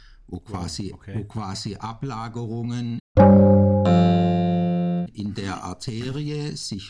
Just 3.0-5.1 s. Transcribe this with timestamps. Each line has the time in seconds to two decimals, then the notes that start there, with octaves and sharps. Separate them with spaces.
3.17 G2 G3 C5 C#5 G#5
3.86 F2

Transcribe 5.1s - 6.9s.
in der Arterie sich